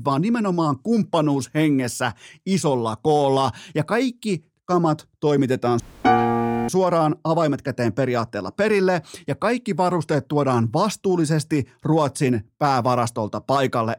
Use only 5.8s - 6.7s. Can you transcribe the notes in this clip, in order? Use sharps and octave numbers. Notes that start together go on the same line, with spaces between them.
A#2 A#3 F#5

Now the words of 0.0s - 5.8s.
vaan nimenomaan kumppanuushengessä isolla koolla. Ja kaikki kamat toimitetaan